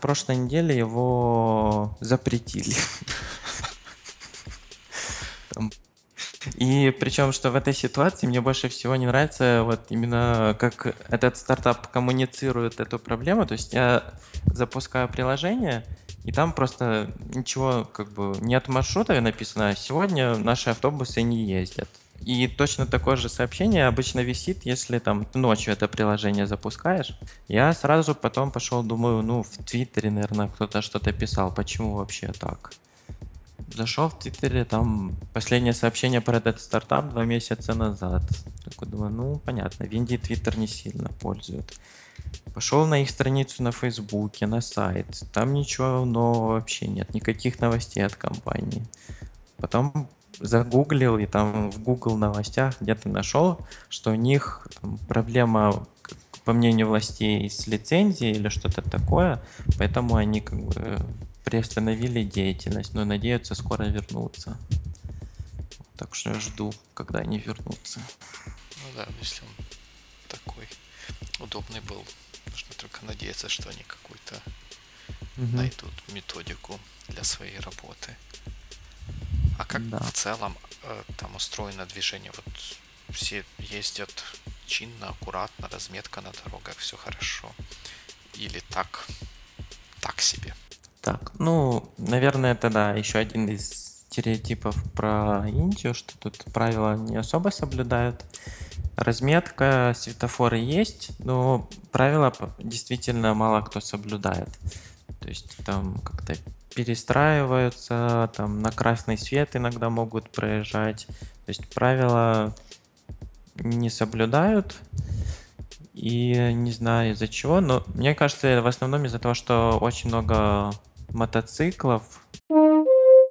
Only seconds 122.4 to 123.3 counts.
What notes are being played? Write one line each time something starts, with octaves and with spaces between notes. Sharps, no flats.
D#4
C5